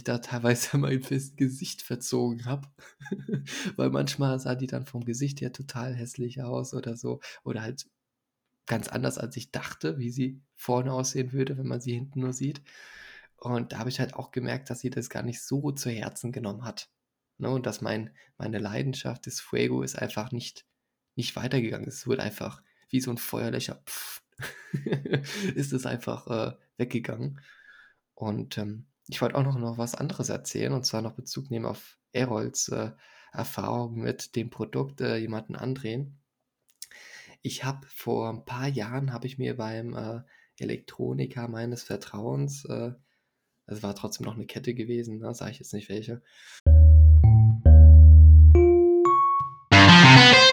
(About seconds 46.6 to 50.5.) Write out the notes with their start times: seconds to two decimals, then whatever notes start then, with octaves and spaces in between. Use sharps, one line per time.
46.67 D#2
47.24 A2
47.66 D#2
48.55 F4
49.05 C#6
49.73 G2
49.89 F3
50.03 C3
50.17 B3
50.34 C5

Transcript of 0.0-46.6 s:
da teilweise mein Gesicht verzogen habe. Weil manchmal sah die dann vom Gesicht her total hässlich aus oder so. Oder halt ganz anders, als ich dachte, wie sie vorne aussehen würde, wenn man sie hinten nur sieht. Und da habe ich halt auch gemerkt, dass sie das gar nicht so zu Herzen genommen hat. Ne? Und dass mein, meine Leidenschaft des Fuego ist einfach nicht, nicht weitergegangen. Es wurde einfach wie so ein Feuerlöcher, pff, ist es einfach äh, weggegangen. Und ähm, ich wollte auch noch, noch was anderes erzählen und zwar noch Bezug nehmen auf Erolds äh, Erfahrung mit dem Produkt äh, jemanden andrehen. Ich habe vor ein paar Jahren habe ich mir beim äh, Elektroniker meines Vertrauens, äh, es war trotzdem noch eine Kette gewesen, ne, sage ich jetzt nicht welche,